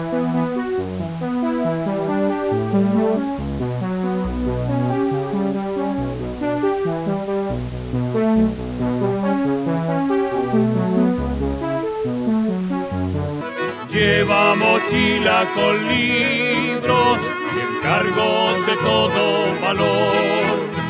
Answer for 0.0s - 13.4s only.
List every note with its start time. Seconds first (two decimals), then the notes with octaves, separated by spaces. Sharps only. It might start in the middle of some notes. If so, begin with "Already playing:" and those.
Already playing: E3
0.12 B3
0.34 B3
0.56 F#4
0.77 F#2
0.99 E3
1.21 B3
1.42 E4
1.64 E3
1.86 G3
2.08 D4
2.29 G4
2.51 A2
2.73 G3
2.94 A3
3.16 C#4
3.37 C#2
3.59 B2
3.81 F#3
4.03 B3
4.24 B1
4.46 B2
4.68 C#4
4.89 G4
5.11 C#3
5.33 G3
5.54 G3
5.76 C#4
5.97 B1
6.19 B2
6.41 D4
6.63 G4
6.85 E3
7.06 G3
7.27 G3
7.49 B1
7.71 B1
7.93 B2
8.14 A3
8.36 B1
8.57 B1
8.79 B2
9.01 G3
9.23 C#4
9.44 C#3
9.66 E3
9.88 C#4
10.09 G4
10.31 B2
10.53 A3
10.74 F#3
10.96 B3
11.18 C#2
11.40 C#3
11.61 E4
11.83 A4
12.04 B2
12.26 A3
12.48 F#3
12.70 C#4
12.91 F#2
13.13 D3